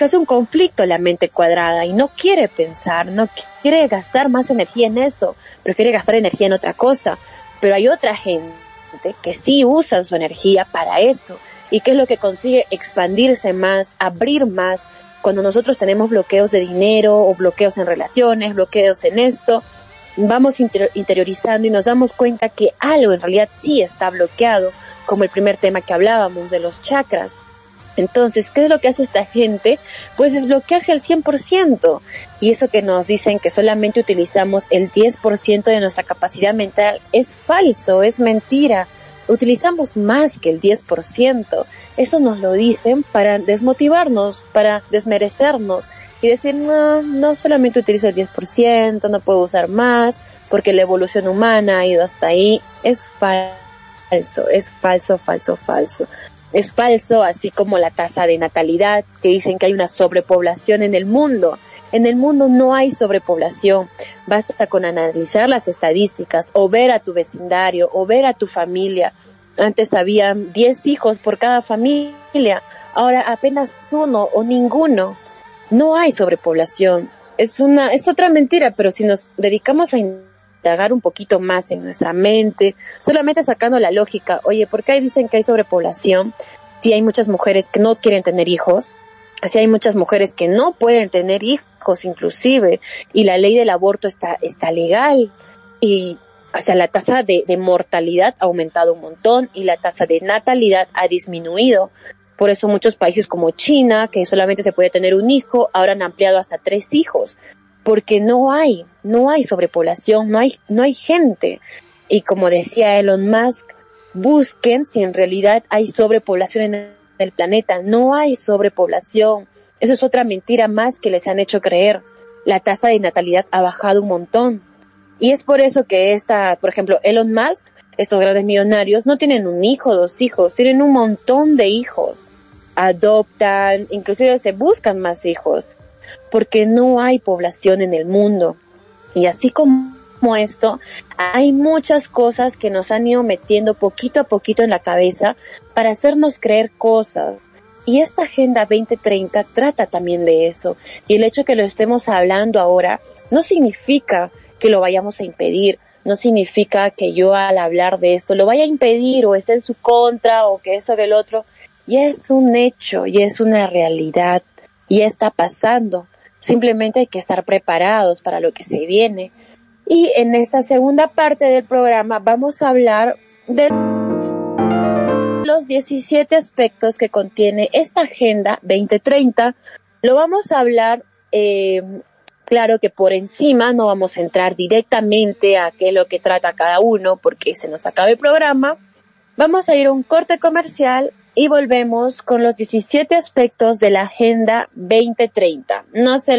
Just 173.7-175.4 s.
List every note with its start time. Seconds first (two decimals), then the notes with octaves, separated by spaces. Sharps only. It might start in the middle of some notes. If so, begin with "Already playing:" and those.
Already playing: A2 A3 C4 D#4 A5
174.09 F3 A#3 D#4
174.58 A2 F3 A3 G5
174.71 F5
174.83 D#5
174.96 D5
175.08 A2 A3 D4 C5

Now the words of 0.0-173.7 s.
hace un conflicto la mente cuadrada y no quiere pensar, no quiere gastar más energía en eso, prefiere gastar energía en otra cosa. Pero hay otra gente que sí usa su energía para eso y que es lo que consigue expandirse más, abrir más. Cuando nosotros tenemos bloqueos de dinero o bloqueos en relaciones, bloqueos en esto, vamos interiorizando y nos damos cuenta que algo en realidad sí está bloqueado como el primer tema que hablábamos de los chakras. Entonces, ¿qué es lo que hace esta gente? Pues desbloquearse al 100%. Y eso que nos dicen que solamente utilizamos el 10% de nuestra capacidad mental es falso, es mentira. Utilizamos más que el 10%. Eso nos lo dicen para desmotivarnos, para desmerecernos y decir, no, no solamente utilizo el 10%, no puedo usar más, porque la evolución humana ha ido hasta ahí. Es falso falso, es falso, falso, falso. Es falso, así como la tasa de natalidad, que dicen que hay una sobrepoblación en el mundo. En el mundo no hay sobrepoblación. Basta con analizar las estadísticas o ver a tu vecindario o ver a tu familia. Antes habían 10 hijos por cada familia. Ahora apenas uno o ninguno. No hay sobrepoblación. Es una, es otra mentira, pero si nos dedicamos a indagar un poquito más en nuestra mente, solamente sacando la lógica, oye, ¿por qué dicen que hay sobrepoblación? Si hay muchas mujeres que no quieren tener hijos, si hay muchas mujeres que no pueden tener hijos inclusive, y la ley del aborto está, está legal, y o sea, la tasa de, de mortalidad ha aumentado un montón y la tasa de natalidad ha disminuido. Por eso muchos países como China, que solamente se puede tener un hijo, ahora han ampliado hasta tres hijos porque no hay, no hay sobrepoblación, no hay, no hay gente. Y como decía Elon Musk, busquen si en realidad hay sobrepoblación en el planeta. No hay sobrepoblación. Eso es otra mentira más que les han hecho creer. La tasa de natalidad ha bajado un montón. Y es por eso que esta, por ejemplo, Elon Musk, estos grandes millonarios, no tienen un hijo, dos hijos, tienen un montón de hijos. Adoptan, inclusive se buscan más hijos porque no hay población en el mundo. Y así como esto, hay muchas cosas que nos han ido metiendo poquito a poquito en la cabeza para hacernos creer cosas. Y esta Agenda 2030 trata también de eso. Y el hecho que lo estemos hablando ahora no significa que lo vayamos a impedir, no significa que yo al hablar de esto lo vaya a impedir o esté en su contra o que eso que el otro. ya es un hecho, y es una realidad, y está pasando. Simplemente hay que estar preparados para lo que se viene. Y en esta segunda parte del programa vamos a hablar de